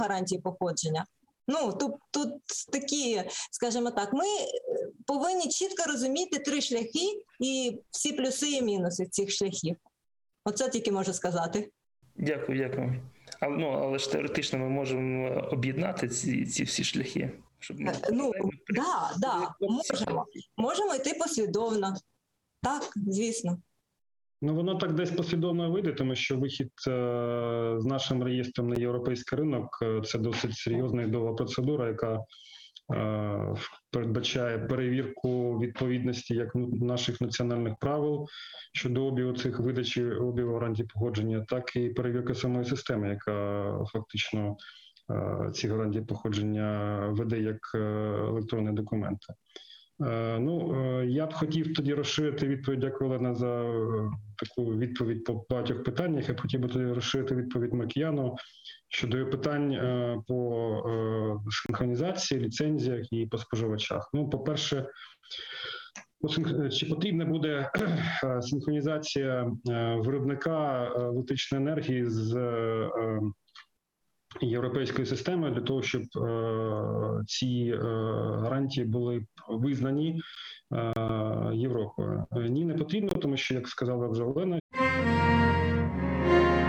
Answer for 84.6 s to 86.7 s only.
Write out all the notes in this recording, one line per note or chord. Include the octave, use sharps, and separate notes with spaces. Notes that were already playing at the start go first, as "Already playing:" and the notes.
F2 C3 D#3 C4 C5
A#3 A#4
D#2 C#3 F#3 C4 D#4
F4